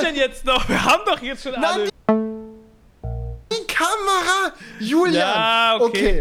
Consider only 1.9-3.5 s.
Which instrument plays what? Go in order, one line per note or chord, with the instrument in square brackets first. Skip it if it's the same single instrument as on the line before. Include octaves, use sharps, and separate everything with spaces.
[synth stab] A3
[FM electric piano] A#1